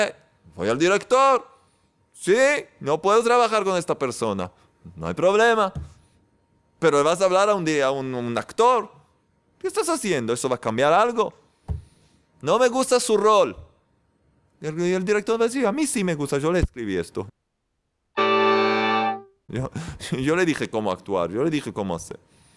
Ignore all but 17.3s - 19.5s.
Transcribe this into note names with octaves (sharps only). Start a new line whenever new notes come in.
A2 G4 D5 A5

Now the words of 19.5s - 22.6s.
Yo, yo, le dije cómo actuar, yo le dije cómo hacer.